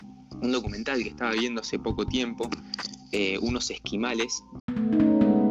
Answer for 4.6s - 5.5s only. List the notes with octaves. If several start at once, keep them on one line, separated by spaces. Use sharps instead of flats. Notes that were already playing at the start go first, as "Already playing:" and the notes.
B3
A3
D#4
A3 C#4
G#3 B3